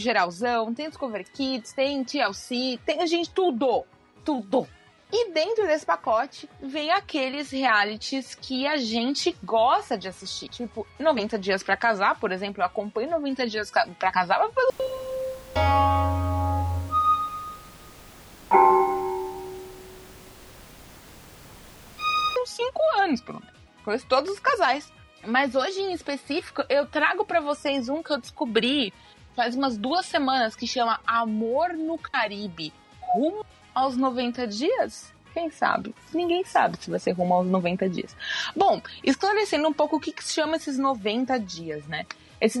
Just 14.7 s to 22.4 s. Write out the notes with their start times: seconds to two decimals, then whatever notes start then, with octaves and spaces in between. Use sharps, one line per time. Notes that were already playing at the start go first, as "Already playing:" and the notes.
14.80 C5
15.56 F2 C#4 D#4
16.90 D#6
18.51 D4 F#4 G5 A5 A#5
21.99 D#6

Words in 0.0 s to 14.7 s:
geralzão, tem o Discovery Kids, tem TLC, tem gente tudo, tudo. E dentro desse pacote vem aqueles realities que a gente gosta de assistir. Tipo, 90 Dias pra Casar, por exemplo. Eu acompanho 90 Dias pra Casar vai